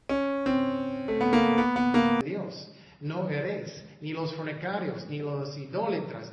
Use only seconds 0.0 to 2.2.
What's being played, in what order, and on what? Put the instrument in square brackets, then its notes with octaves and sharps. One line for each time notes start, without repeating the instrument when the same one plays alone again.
[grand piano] C#4
C4
A3
B3
A#3
B3
B3
A#3